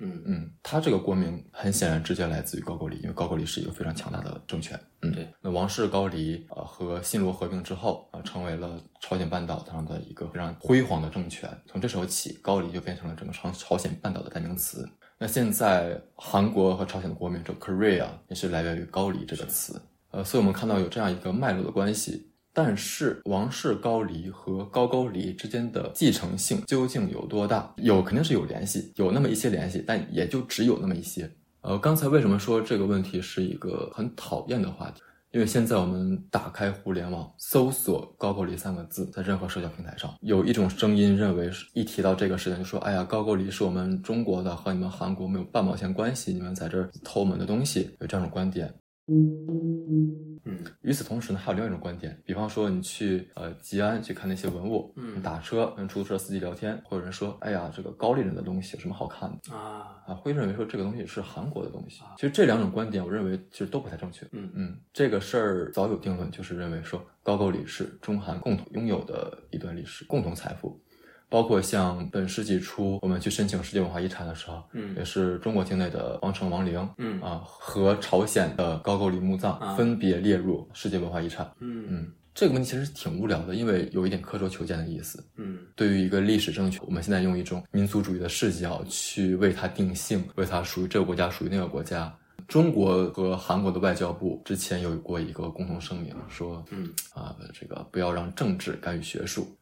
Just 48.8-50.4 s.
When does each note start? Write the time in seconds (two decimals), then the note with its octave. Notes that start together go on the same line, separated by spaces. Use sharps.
49.09 D#3
49.49 E3
49.88 D#3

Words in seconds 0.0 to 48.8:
嗯嗯，他这个国名很显然直接来自于高句丽，因为高句丽是一个非常强大的政权。嗯，对。那王室高丽呃和新罗合并之后啊、成为了朝鲜半岛上的一个非常辉煌的政权。从这时候起，高丽就变成了整个朝朝鲜半岛的代名词。那现在韩国和朝鲜的国名叫 Korea，也是来源于高丽这个词。呃，所以我们看到有这样一个脉络的关系。但是王室高丽和高高丽之间的继承性究竟有多大？有肯定是有联系，有那么一些联系，但也就只有那么一些。呃，刚才为什么说这个问题是一个很讨厌的话题？因为现在我们打开互联网，搜索“高句丽”三个字，在任何社交平台上，有一种声音认为，一提到这个事情，就说：“哎呀，高句丽是我们中国的，和你们韩国没有半毛钱关系，你们在这儿偷我们的东西。”有这样一种观点。